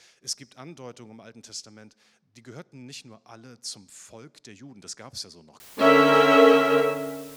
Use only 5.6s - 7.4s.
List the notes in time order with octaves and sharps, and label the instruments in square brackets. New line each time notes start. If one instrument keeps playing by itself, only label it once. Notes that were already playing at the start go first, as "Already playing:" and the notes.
[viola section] D3 C#4 A#4 E5